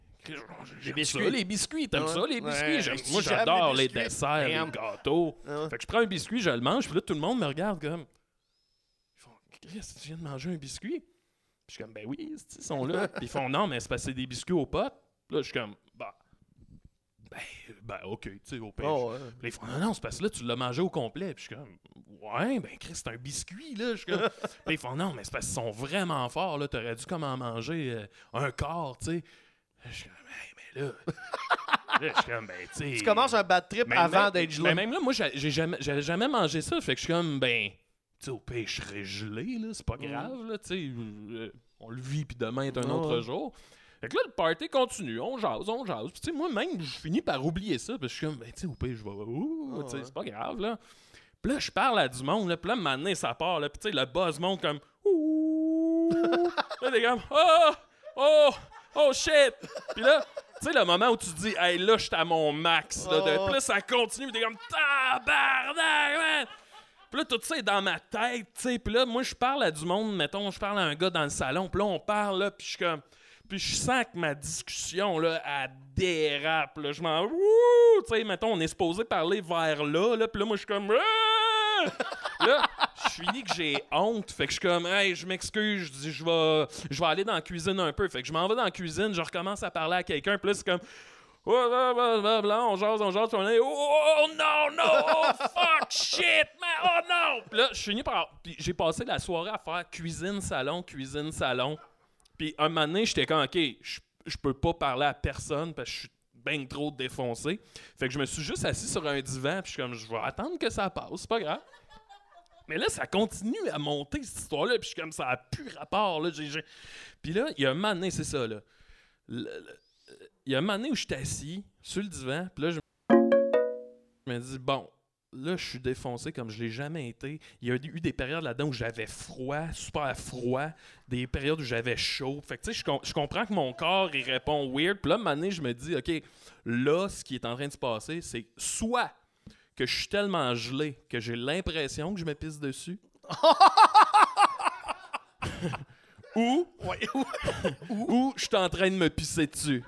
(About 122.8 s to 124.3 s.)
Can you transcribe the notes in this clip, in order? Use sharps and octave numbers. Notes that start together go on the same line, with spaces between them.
A#3 C#4 F4 C#5
C#5
B4 D#5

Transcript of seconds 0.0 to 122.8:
J'aime biscuits. ça, les biscuits, t'aimes Ouais. ça, les biscuits? Ouais, moi, j'adore les les, desserts, Damn. les gâteaux. Ouais. Fait que je prends un biscuit, je le mange, puis là, tout le monde me regarde comme. Ils font, Chris, tu viens de manger un biscuit? Puis je suis comme, ben oui, ils sont là. puis ils font, non, mais c'est c'est des biscuits aux potes. Là, je suis comme, bah, ben, ben, ok, tu sais, au pire. Oh, ouais. Puis ils font, non, non, c'est parce que là, tu l'as mangé au complet. Puis je suis comme, ouais, ben, Chris, c'est un biscuit, là. Je suis comme, puis ils font, non, mais c'est parce qu'ils sont vraiment forts, là. T'aurais dû comme en manger euh, un quart, tu sais. Je suis comme, Hey, mais là. là, je suis comme, ben, tu sais. Tu commences un bad trip avant même- d'être gelé. Mais même là, moi, j'ai jamais, j'avais jamais mangé ça. Fait que je suis comme, ben, tu sais, au pire, je serais gelé, là. C'est pas grave, là, tu sais. euh, on le vit, puis demain est un Ouais, autre jour. Fait que là, le party continue. On jase, on jase. Puis, tu sais, moi-même, je finis par oublier ça. Parce que je suis comme, ben, tu sais, au pire, je vais. Ouh, tu sais, c'est pas grave, là. Puis là, je parle à du monde, là. Puis là, maintenant, ça part, là. Puis, tu sais, le buzz monte comme, ouh. là, t'es comme, oh, oh, oh shit. Puis là, tu sais, le moment où tu te dis, hey, là, je suis à mon max, là. De. Puis là, ça continue. T'es comme, tabarnak, man. Puis là, tout ça est dans ma tête, tu sais. Puis là, moi, je parle à du monde, mettons, je parle à un gars dans le salon. Puis là, on parle, là, puis je suis comme... Puis je sens que ma discussion, là, elle dérape, là. Je m'en... Wouh! Tu sais, mettons, on est supposé parler vers là, là. Puis là, moi, je suis comme... Ah! là, finis que j'ai honte. Fait que je suis comme, hey, je m'excuse. Je dis, je vais, je vais aller dans la cuisine un peu. Fait que je m'en vais dans la cuisine, je recommence à parler à quelqu'un. Puis là, c'est comme... Ouais, ouais, ouais, on jase, on jase, on est oh non, non, oh fuck, shit, man, oh non! Puis là, je finis par. Puis j'ai passé la soirée à faire cuisine, salon, cuisine, salon. Puis un moment donné, j'étais comme, ok, je je peux pas parler à personne parce que je suis bien trop défoncé. Fait que je me suis juste assis sur un divan, puis je suis comme, je vais attendre que ça passe, c'est pas grave. Mais là, ça continue à monter, cette histoire-là, puis je suis comme, ça a plus rapport, là. Puis là, il y a un moment donné, c'est ça, là. Il y a un moment où je suis assis sur le divan, puis là, je